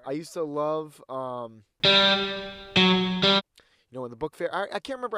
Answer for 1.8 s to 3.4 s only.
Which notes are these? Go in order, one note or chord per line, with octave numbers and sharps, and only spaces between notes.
G3
F#3
G3